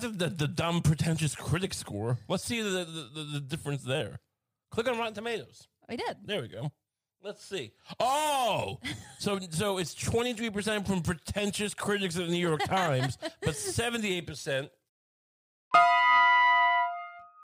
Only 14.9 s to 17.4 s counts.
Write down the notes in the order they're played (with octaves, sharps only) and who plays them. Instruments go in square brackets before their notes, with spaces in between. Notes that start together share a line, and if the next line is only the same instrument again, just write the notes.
[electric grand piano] F5 D#6 [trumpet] B5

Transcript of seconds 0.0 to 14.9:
the, the, the dumb, pretentious critic score. Let's see the, the, the, the difference there. Click on Rotten Tomatoes. I did. There we go. Let's see. Oh, so so it's twenty three percent from pretentious critics of the New York Times, but seventy eight percent